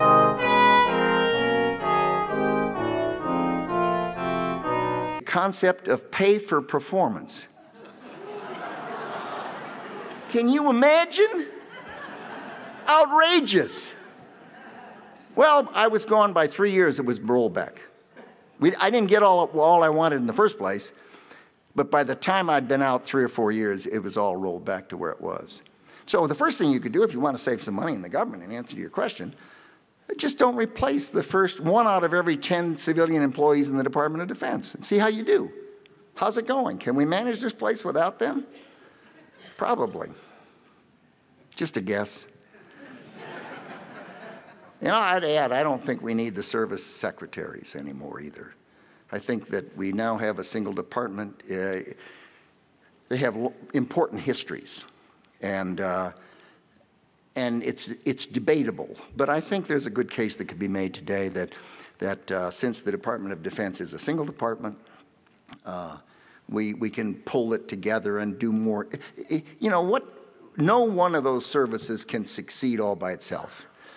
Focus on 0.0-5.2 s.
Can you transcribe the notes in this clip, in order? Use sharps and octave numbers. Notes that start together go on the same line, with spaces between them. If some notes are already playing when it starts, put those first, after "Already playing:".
Already playing: C3 D#3 G#3 C4 D#5
B2 G#3 C#4 B4
F3 G#3 C4 A#4
B2 F#3 A#3 C#4
D#3 F#3 A3 C#4 G#4
D#3 G#3 C4 G4
A2 E3 A3 D4 F#4
D3 F3 G#3 C4 D#4
A#2 F3 A3 F4
C3 F3 A3 C4 F#4
B2 F#3 B3 D4 D#4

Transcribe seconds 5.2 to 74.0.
concept of pay for performance. Can you imagine? Outrageous. Well, I was gone by three years, it was rolled back. We, I didn't get all, all I wanted in the first place, but by the time I'd been out three or four years, it was all rolled back to where it was. So the first thing you could do if you want to save some money in the government, in answer to your question, just don't replace the first one out of every 10 civilian employees in the Department of Defense and see how you do. How's it going? Can we manage this place without them? Probably. Just a guess. you know, I'd add, I don't think we need the service secretaries anymore either. I think that we now have a single department. Uh, they have important histories and uh, and it's it's debatable. But I think there's a good case that could be made today that that uh, since the Department of Defense is a single department, uh, we we can pull it together and do more. You know what? no one of those services can succeed all by itself.